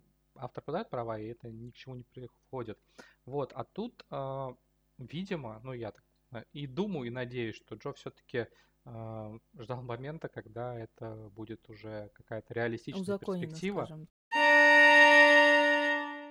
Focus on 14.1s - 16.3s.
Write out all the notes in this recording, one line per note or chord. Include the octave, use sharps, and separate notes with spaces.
D4 A#5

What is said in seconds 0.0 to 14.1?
автор продает права, и это ни к чему не приходит. Вот, а тут, э, видимо, ну я так и думаю, и надеюсь, что Джо все-таки э, ждал момента, когда это будет уже какая-то реалистичная перспектива.